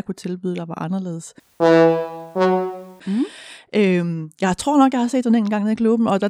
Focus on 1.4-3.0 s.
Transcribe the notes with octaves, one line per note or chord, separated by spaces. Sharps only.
E3
F#3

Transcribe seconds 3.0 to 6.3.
Mm. Øhm, jeg tror nok, jeg har set den en gang nede i klubben, og der